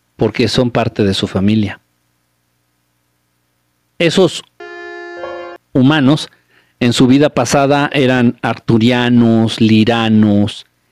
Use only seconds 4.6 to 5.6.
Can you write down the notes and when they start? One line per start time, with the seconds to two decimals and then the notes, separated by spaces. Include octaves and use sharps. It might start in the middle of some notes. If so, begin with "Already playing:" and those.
Already playing: F4 G#4
5.17 C5
5.23 C#5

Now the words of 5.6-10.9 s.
humanos en su vida pasada eran arturianos, liranos